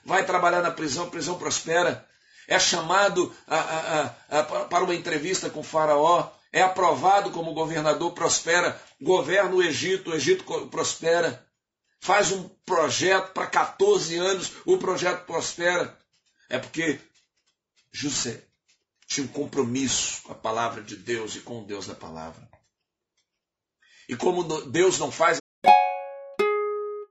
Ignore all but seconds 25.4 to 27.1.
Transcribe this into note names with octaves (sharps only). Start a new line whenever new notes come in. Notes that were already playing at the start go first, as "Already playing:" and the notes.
C#5 F#5 G#5
G#4